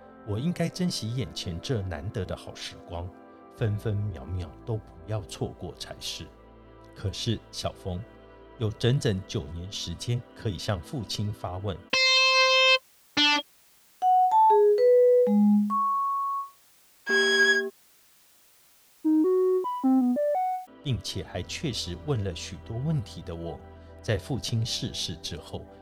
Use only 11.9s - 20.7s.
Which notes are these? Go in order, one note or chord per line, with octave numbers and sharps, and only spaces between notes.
C5
D4
F#5
A5
G#4
B4
G#3
C#6
A#3 G4 G#6
D#4
F#4
B5
C4
B3
D5
F#5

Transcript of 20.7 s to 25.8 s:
并且还确实问了许多问题的我，在父亲逝世之后，